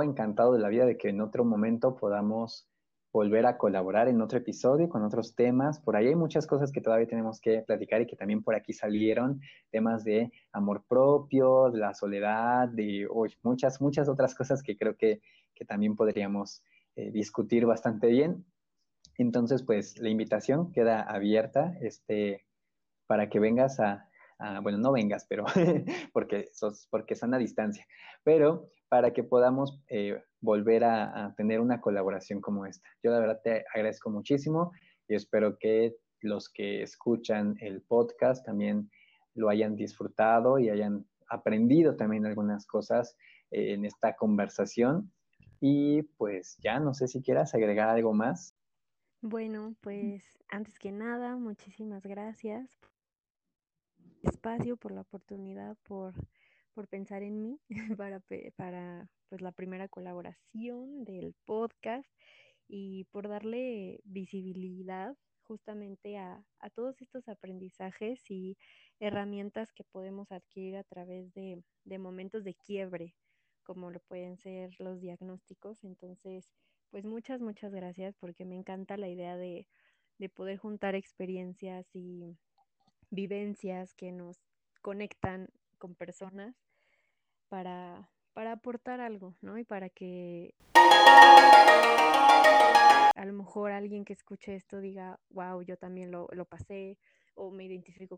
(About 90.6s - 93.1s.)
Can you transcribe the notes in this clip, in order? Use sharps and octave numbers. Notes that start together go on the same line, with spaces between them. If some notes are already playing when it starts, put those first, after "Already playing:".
F3 A#5
G#3 G#5
C#4 A#5
A#5
F3 G#5
C#4 G#5
D#3 F5
A#3 D#5
A#3
D#3
C#4
D#3 F5
C#4 D#5
A#3 D#5
A#3 G#5
C#3 G#5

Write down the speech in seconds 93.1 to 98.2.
a lo mejor alguien que escuche esto diga, wow, yo también lo, lo pasé, o me identifico